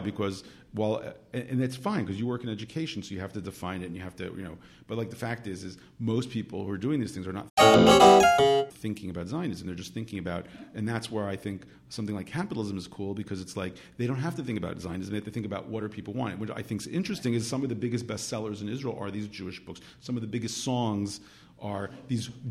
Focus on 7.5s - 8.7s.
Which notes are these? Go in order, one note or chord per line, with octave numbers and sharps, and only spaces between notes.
A2 C#4 C#5 D#5 G5
A1 F2
C4 C#4 G4 C#5
G3 B3 E4 G4
F5 G#5
C#3